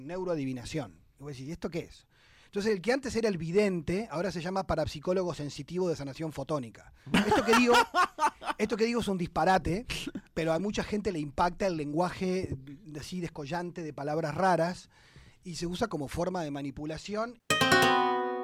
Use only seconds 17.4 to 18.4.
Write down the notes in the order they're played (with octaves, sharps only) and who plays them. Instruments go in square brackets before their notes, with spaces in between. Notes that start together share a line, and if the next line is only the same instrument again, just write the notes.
[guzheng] D#5
C4
F#4
B3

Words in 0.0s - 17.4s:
neuroadivinación. Y vos decís, ¿y esto qué es? Entonces, el que antes era el vidente, ahora se llama parapsicólogo sensitivo de sanación fotónica. Esto que digo, esto que digo es un disparate, pero a mucha gente le impacta el lenguaje así descollante de palabras raras y se usa como forma de manipulación